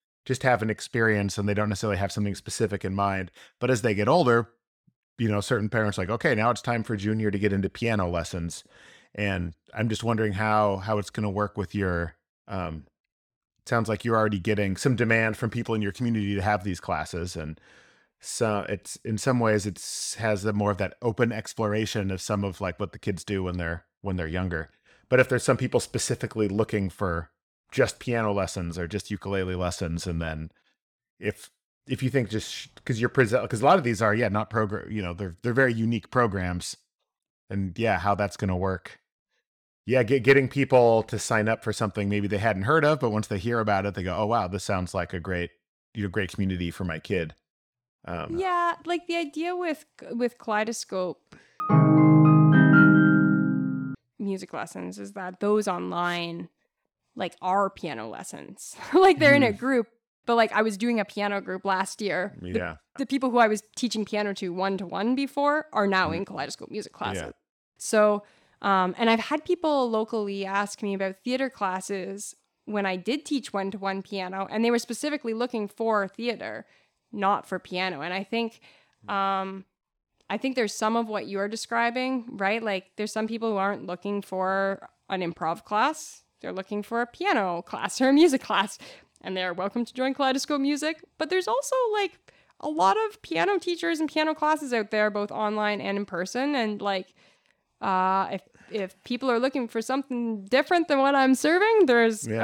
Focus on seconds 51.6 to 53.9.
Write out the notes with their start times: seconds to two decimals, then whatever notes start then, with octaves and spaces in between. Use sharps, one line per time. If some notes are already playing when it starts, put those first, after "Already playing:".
Already playing: D#6
51.69 C3 D#3 G#3 C#6
51.97 C6
52.25 D#6
52.52 C3 G3 C4 D#4 G6
52.73 F6
52.94 G6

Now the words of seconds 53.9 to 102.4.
music lessons is that those online like are piano lessons. like they're in a group, but like I was doing a piano group last year. The- yeah, the people who I was teaching piano to one to one before are now in Kaleidoscope music classes. Yeah. So, um, and I've had people locally ask me about theater classes when I did teach one to one piano, and they were specifically looking for theater, not for piano. And I think, um, I think there's some of what you're describing, right? Like there's some people who aren't looking for an improv class. They're looking for a piano class or a music class, and they're welcome to join Kaleidoscope Music. But there's also like a lot of piano teachers and piano classes out there, both online and in person. And like, uh, if if people are looking for something different than what I'm serving, there's Yeah.